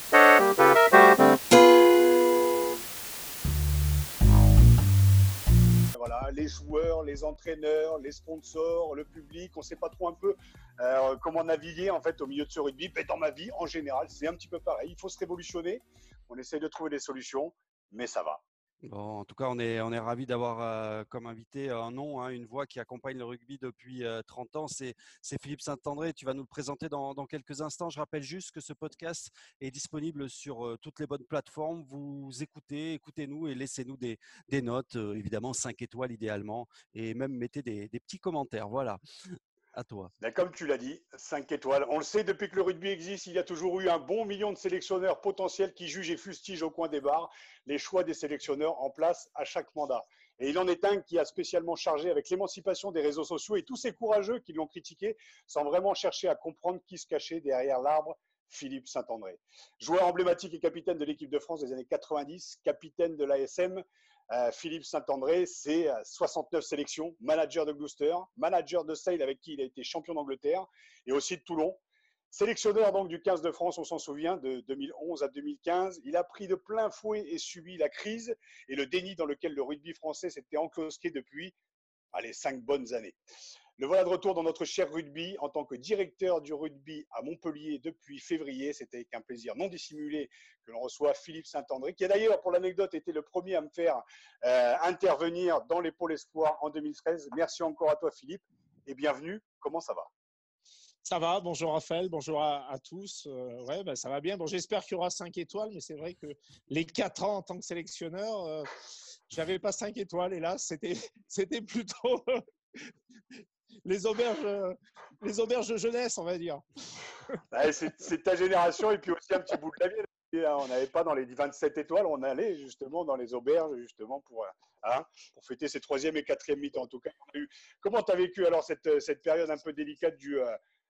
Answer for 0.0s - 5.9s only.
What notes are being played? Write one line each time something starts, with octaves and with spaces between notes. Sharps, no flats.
D4 A4 C5 C#5 D#5 F#5
G3 A#3 G4
C#3 F4 G4 A4 B4
A#4 E5
G3 A3 F#4 G4 C5
D3 G3 A3 C4
B3 F4 G#4 B4
D2
G#1
A#1
G2
A#1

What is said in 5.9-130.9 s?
Voilà, les joueurs, les entraîneurs, les sponsors, le public, on sait pas trop un peu euh, comment naviguer en fait au milieu de ce rugby. Mais dans ma vie, en général, c'est un petit peu pareil. Il faut se révolutionner. On essaye de trouver des solutions, mais ça va. En tout cas, on est, on est ravis d'avoir euh, comme invité un nom, hein, une voix qui accompagne le rugby depuis euh, 30 ans. C'est Philippe Saint-André. Tu vas nous le présenter dans, quelques instants. Je rappelle juste que ce podcast est disponible sur euh, toutes les bonnes plateformes. Vous écoutez, écoutez-nous et laissez-nous des, des notes, euh, évidemment 5 étoiles idéalement, et même mettez des, des petits commentaires. Voilà. À toi. Ben, comme tu l'as dit, 5 étoiles. On le sait, depuis que le rugby existe, il y a toujours eu un bon million de sélectionneurs potentiels qui jugent et fustigent au coin des bars les choix des sélectionneurs en place à chaque mandat. Et il en est un qui a spécialement chargé avec l'émancipation des réseaux sociaux et tous ces courageux qui l'ont critiqué sans vraiment chercher à comprendre qui se cachait derrière l'arbre. Philippe Saint-André. Joueur emblématique et capitaine de l'équipe de France des années 90, capitaine de l'ASM, euh, Philippe Saint-André, c'est euh, 69 sélections, manager de Gloucester, manager de Sale avec qui il a été champion d'Angleterre et aussi de Toulon. Sélectionneur donc du 15 de France, on s'en souvient, de 2011 à 2015. Il a pris de plein fouet et subi la crise et le déni dans lequel le rugby français s'était enclosqué depuis allez, cinq bonnes années. Le voilà de retour dans notre cher rugby en tant que directeur du rugby à Montpellier depuis février. C'était avec un plaisir non dissimulé que l'on reçoit Philippe Saint-André, qui a d'ailleurs, pour l'anecdote, été le premier à me faire euh, intervenir dans les pôles espoirs en 2013. Merci encore à toi, Philippe, et bienvenue. Comment ça va? Ça va, bonjour Raphaël, bonjour à, tous. Euh, ouais, bah, ça va bien. Bon, j'espère qu'il y aura 5 étoiles, mais c'est vrai que les 4 ans en tant que sélectionneur, euh, j'avais pas 5 étoiles, hélas. C'était, c'était plutôt les auberges, euh, les auberges de jeunesse, on va dire. Ouais, c'est, ta génération et puis aussi un petit bout de la vie. On n'allait pas dans les 27 étoiles, on allait justement dans les auberges, justement pour, hein, pour fêter ces troisième et quatrième mi-temps. En tout cas, comment tu as vécu alors cette, cette période un peu délicate du, euh,